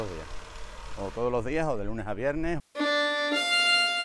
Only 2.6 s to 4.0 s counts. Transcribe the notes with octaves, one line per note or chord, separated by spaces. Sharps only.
D4
F5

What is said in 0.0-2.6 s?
los días, o todos los días, o de lunes a viernes,